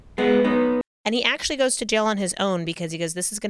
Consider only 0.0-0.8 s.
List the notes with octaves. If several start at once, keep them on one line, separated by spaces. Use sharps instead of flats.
G#3 B3
B3 D#4